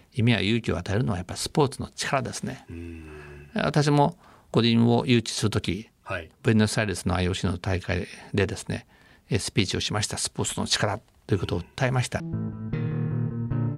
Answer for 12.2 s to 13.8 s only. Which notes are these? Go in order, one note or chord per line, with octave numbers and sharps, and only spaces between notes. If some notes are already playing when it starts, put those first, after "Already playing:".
Already playing: E3
A2
A2
A#2 D#3
A#2
A#2
A#2
A#2 D3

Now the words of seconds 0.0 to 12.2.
意味や勇気を与えるのはやっぱりスポーツの力ですね。うん。私も五輪を誘致する時はい。ブエノスアイレスの IOC の大会でですね えースピーチをしました。スポーツの力ということを訴えました。